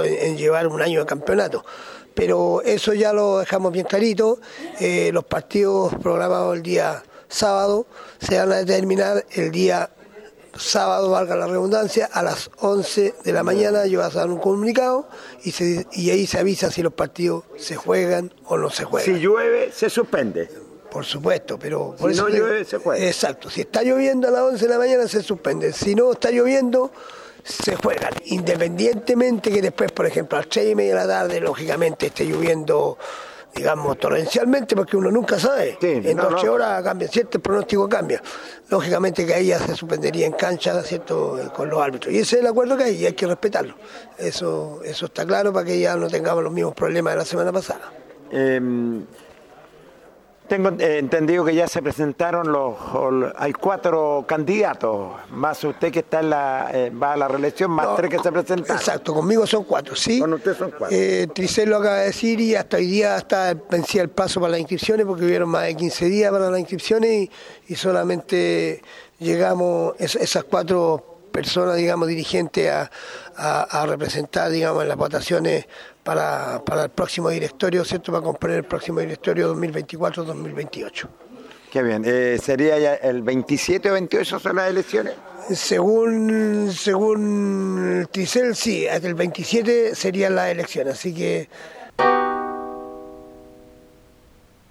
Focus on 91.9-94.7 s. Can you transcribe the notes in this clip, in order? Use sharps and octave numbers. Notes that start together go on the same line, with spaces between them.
B3 D#4 F#4 G4